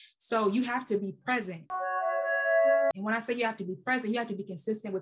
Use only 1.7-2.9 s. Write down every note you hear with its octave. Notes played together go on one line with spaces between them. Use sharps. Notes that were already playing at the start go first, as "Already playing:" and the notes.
Already playing: F#4
C#5
E5
C#5
E5
C#4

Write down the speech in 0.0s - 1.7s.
So you have to be present.